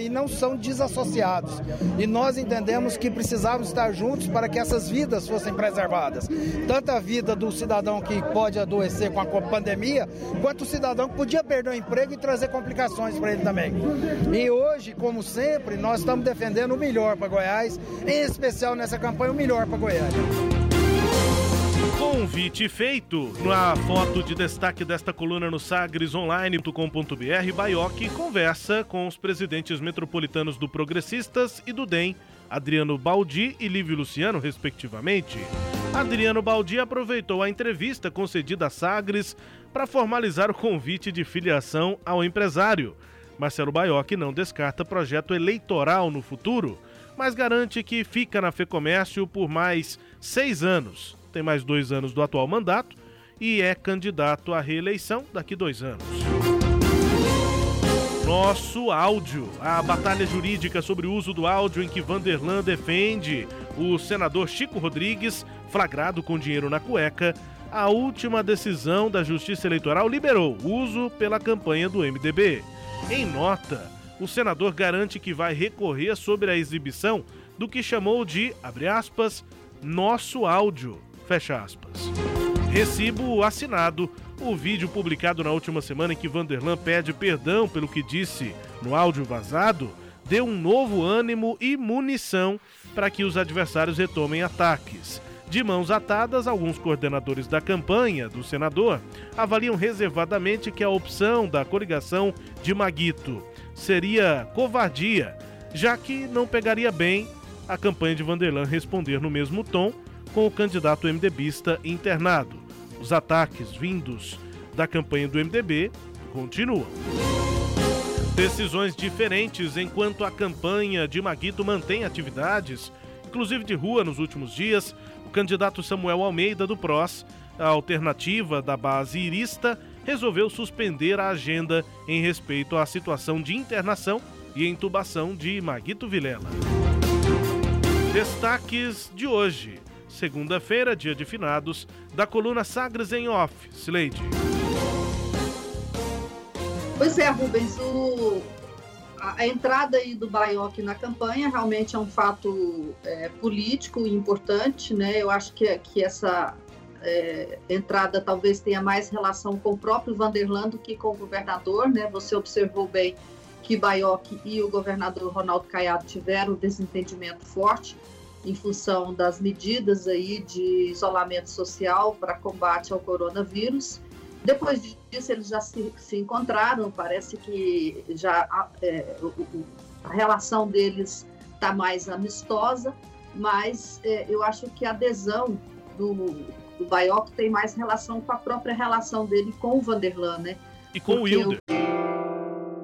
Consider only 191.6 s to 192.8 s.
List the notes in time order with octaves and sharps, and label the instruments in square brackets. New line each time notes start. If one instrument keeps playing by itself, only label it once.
[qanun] E3 F3 G3 C6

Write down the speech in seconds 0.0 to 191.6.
e não são desassociados. E nós entendemos que precisávamos estar juntos para que essas vidas fossem preservadas. Tanto a vida do cidadão que pode adoecer com a pandemia, quanto o cidadão que podia perder o emprego e trazer complicações para ele também. E hoje, como sempre, nós estamos defendendo o melhor para Goiás Em especial nessa campanha, o melhor para Goiânia. Convite feito. Na foto de destaque desta coluna no sagresonline.com.br, Baioc conversa com os presidentes metropolitanos do Progressistas e do DEM, Adriano Baldi e Lívio Luciano, respectivamente. Adriano Baldi aproveitou a entrevista concedida a Sagres para formalizar o convite de filiação ao empresário. Marcelo Baioc não descarta projeto eleitoral no futuro mas garante que fica na FEComércio por mais seis anos. Tem mais dois anos do atual mandato e é candidato à reeleição daqui dois anos. Nosso áudio. A batalha jurídica sobre o uso do áudio em que Vanderlan defende o senador Chico Rodrigues, flagrado com dinheiro na cueca, a última decisão da Justiça Eleitoral liberou o uso pela campanha do MDB. Em nota, o senador garante que vai recorrer sobre a exibição do que chamou de, abre aspas, nosso áudio, fecha aspas. Recibo assinado o vídeo publicado na última semana em que Vanderlan pede perdão pelo que disse no áudio vazado dê um novo ânimo e munição para que os adversários retomem ataques. De mãos atadas, alguns coordenadores da campanha do senador avaliam reservadamente que a opção da coligação de Maguito seria covardia, já que não pegaria bem a campanha de Vanderlan responder no mesmo tom com o candidato MDBista internado. Os ataques vindos da campanha do MDB continuam. Decisões diferentes enquanto a campanha de Maguito mantém atividades, inclusive de rua nos últimos dias. O candidato Samuel Almeida do PROS, a alternativa da base irista, resolveu suspender a agenda em respeito à situação de internação e intubação de Maguito Vilela. Destaques de hoje, segunda-feira, dia de finados, da coluna Sagres em Off. Slade. Pois é, Rubens, o, a, entrada aí do Baioc na campanha realmente é um fato é, político importante, né? Eu acho que, que essa é, entrada talvez tenha mais relação com o próprio Vanderlan do que com o governador, né? Você observou bem que Baioc e o governador Ronaldo Caiado tiveram um desentendimento forte em função das medidas aí de isolamento social para combate ao coronavírus. Depois disso, eles já se, se encontraram, parece que já é, a relação deles está mais amistosa, mas é, eu acho que a adesão do, do Baioc tem mais relação com a própria relação dele com o Vanderlan, né? E com Porque o Wilder.